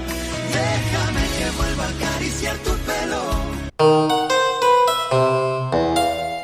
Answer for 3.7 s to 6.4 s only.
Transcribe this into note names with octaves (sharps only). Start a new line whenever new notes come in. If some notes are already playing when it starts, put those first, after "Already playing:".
D#3
F#5
C5
B4
E5
C3
E2
F5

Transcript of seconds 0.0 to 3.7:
Déjame que vuelva a acariciar tu pelo,